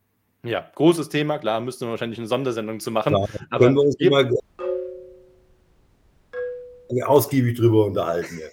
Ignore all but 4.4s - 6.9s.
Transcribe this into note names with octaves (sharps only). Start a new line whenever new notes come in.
F#4 C5 C#5
B4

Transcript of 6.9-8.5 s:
ausgiebig drüber unterhalten.